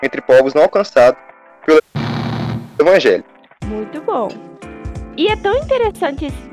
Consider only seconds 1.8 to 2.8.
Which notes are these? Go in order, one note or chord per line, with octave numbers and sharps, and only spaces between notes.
D2 A#2